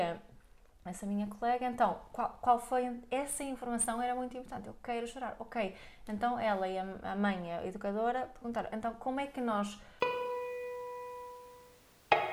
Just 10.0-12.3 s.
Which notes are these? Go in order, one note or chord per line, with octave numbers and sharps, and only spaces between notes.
B4
F#4 A4 D#5 F5 F#5 G#5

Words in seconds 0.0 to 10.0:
A, essa minha colega, então, qual, qual foi. Essa informação era muito importante. Eu quero chorar. Ok. Então ela e a, mãe, a educadora, perguntaram: então, como é que nós